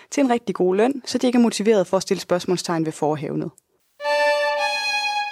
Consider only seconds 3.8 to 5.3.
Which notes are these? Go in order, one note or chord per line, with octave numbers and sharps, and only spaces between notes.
D5 A5
G#5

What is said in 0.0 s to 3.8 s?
til en rigtig god løn, så de ikke er motiveret for at stille spørgsmålstegn ved forhævnet.